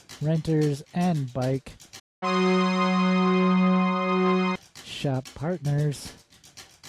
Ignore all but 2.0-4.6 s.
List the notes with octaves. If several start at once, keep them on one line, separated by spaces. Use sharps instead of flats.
F#3 C6 D#6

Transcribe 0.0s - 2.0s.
renters, and bike